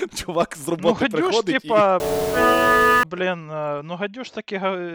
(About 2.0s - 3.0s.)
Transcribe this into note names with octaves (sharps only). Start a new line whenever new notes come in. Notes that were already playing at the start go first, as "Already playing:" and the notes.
Already playing: F#2 D3
A2 E3 B3